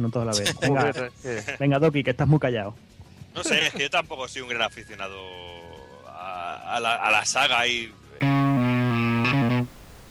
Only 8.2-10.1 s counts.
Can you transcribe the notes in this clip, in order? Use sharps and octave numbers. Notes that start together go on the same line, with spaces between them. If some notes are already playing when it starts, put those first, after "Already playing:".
C#3
B2
A#2
B2
C#3
A#2
B2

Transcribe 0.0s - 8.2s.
No todos a la vez. Venga, que- venga Doki, que estás muy callado. No sé, es que yo tampoco soy un gran aficionado a, a la, a la saga y eh,